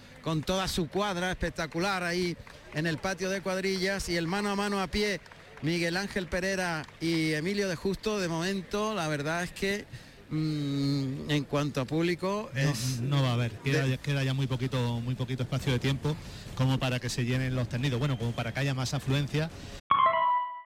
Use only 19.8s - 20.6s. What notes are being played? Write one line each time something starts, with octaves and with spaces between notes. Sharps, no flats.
C#6
C6
E5
B5